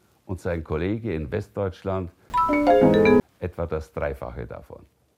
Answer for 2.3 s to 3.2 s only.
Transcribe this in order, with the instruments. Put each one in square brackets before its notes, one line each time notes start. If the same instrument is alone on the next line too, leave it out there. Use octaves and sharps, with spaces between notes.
[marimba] B5 E6
[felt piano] D4 C#7
[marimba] G#4 C5 [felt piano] F5
[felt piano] E2 G#2
[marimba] A4
B3 G#4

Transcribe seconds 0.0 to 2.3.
und sein Kollege in Westdeutschland